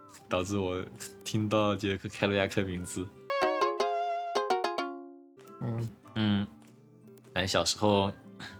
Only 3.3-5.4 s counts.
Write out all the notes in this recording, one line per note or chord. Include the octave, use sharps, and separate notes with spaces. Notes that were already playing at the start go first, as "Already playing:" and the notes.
Already playing: C#5
D#4 F#4
F4 G#4
G#4 C5 F5
G#4 C5
F#4 A#4
F4 G#4
C#4 F4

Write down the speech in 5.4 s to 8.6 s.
嗯嗯，反正小时候，